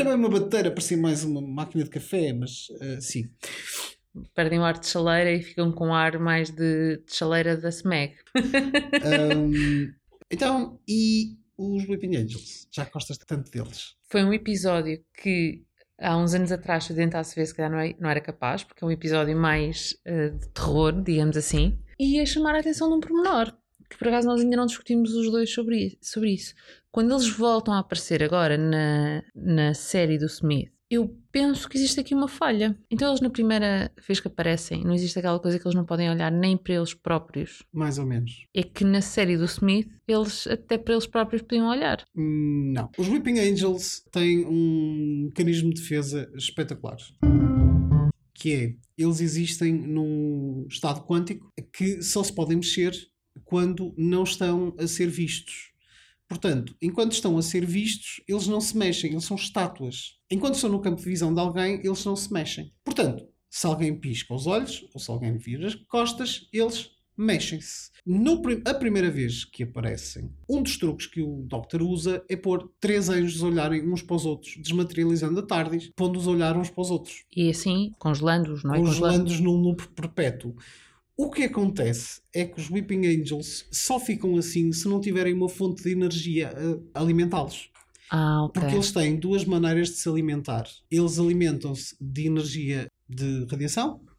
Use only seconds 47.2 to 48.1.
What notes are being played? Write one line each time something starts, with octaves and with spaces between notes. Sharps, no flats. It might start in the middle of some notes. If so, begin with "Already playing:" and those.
E2 C3 D4
D4
C4
E2 C3
D3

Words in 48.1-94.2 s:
Que é, eles existem num estado quântico que só se podem mexer quando não estão a ser vistos. Portanto, enquanto estão a ser vistos, eles não se mexem, eles são estátuas. Enquanto estão no campo de visão de alguém, eles não se mexem. Portanto, se alguém pisca os olhos, ou se alguém vira as costas, eles mexem-se. A primeira vez que aparecem, um dos truques que o Doctor usa é pôr três anjos a olharem uns para os outros, desmaterializando a TARDIS, pondo-os a olhar uns para os outros E assim, congelando-os, não é? congelando-os num loop perpétuo. O que acontece é que os Weeping Angels só ficam assim se não tiverem uma fonte de energia a alimentá-los. Ah, ok. Porque eles têm duas maneiras de se alimentar. Eles alimentam-se de energia de radiação,